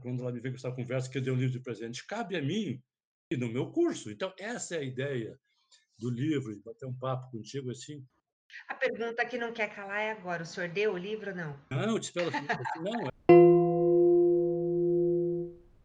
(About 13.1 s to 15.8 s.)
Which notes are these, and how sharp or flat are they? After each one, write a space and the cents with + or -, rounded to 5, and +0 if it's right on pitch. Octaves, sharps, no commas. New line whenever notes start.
E3 +20 F4 +0 B4 +30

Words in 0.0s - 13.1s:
quando ela me vem com essa conversa que eu dei um livro de presente. Cabe a mim e no meu curso. Então, essa é a ideia do livro, de bater um papo contigo assim. A pergunta que não quer calar é agora: o senhor deu o livro ou não? Não, eu disse assim, não.